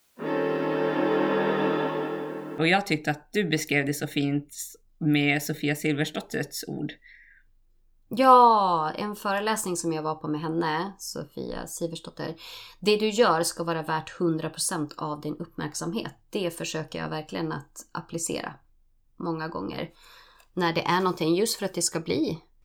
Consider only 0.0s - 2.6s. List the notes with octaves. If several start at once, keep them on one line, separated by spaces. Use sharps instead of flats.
D#3 G3 C4 C#4 F4 A4